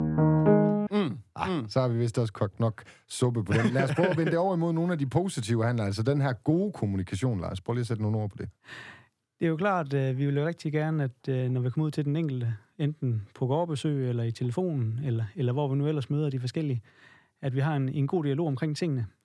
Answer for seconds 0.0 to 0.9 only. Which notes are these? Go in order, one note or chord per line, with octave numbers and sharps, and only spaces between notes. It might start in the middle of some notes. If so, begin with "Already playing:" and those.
Already playing: D#2
D#3
G#3